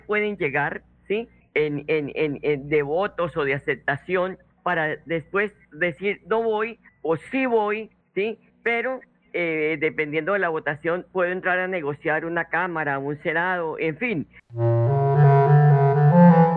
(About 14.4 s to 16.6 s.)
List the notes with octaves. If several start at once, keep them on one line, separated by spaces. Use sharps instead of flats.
A#2
C#3
D3
C#3
D3
C#3
D3
F3
E3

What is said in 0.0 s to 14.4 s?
pueden llegar, ¿sí? En, en, en, de votos o de aceptación para después decir no voy o sí voy, ¿sí? Pero eh, dependiendo de la votación, puedo entrar a negociar una Cámara, un Senado, en fin,